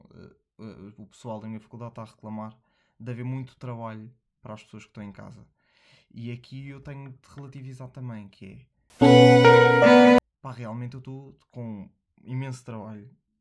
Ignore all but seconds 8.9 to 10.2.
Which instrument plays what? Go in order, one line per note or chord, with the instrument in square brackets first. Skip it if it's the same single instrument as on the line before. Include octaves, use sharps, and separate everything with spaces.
[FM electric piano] B2 C#4 A4 [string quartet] B4 F#5
[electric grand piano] A#4
[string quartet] B3 B4 [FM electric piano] D5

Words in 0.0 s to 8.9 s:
Uh, uh, o pessoal da minha faculdade está a reclamar de haver muito trabalho para as pessoas que estão em casa. E aqui eu tenho de relativizar também, que é